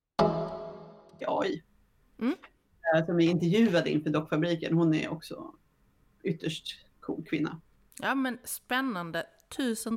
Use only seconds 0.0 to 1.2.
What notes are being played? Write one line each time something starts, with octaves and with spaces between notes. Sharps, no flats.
F#2 E3 G#3 E4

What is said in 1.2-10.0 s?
i AI. Mm. Uh, som är intervjuad inför Dockfabriken. Hon är också ytterst cool kvinna. Ja men spännande. Tusen